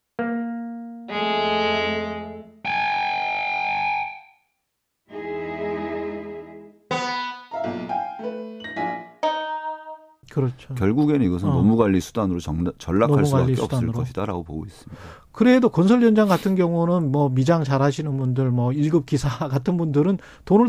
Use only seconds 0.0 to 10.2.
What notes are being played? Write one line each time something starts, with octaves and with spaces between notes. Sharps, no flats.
A#3
F2 G#3 A3
G5 G#5
E2 G#3 D#4 E4 G#4 E5
B3
E5 F5 A#5
B1 A#2
F5 G5 G#5
A3 B4
A#6 F#7
A#1 F4 G#5 B6
D#4